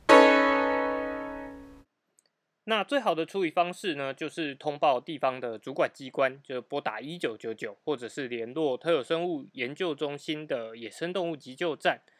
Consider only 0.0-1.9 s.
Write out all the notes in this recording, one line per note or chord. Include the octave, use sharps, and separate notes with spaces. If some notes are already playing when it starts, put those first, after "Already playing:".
C#4 D#4 A4 B4 C#5